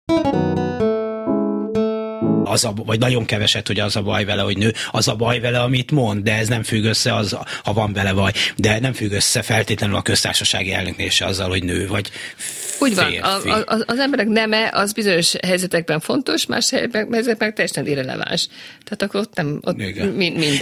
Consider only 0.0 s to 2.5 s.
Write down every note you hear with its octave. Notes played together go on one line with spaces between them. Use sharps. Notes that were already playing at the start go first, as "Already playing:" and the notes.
E4
D#4
C#4
F#2 D#3 F#3 B3
B3
A3
G#3 C#4 E4
A3
A2 E3 G#3 C#4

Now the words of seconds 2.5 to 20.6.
az a, vagy nagyon keveset, hogy az a baj vele, hogy nő, az a baj vele, amit mond, de ez nem függ össze, az, ha van vele baj, de nem függ össze feltétlenül a köztársasági elnöknél se azzal, hogy nő, vagy Úgy van, a, a, az emberek neme az bizonyos helyzetekben fontos, más helyzetekben meg teljesen irreleváns. Tehát akkor ott nem, ott mindegy.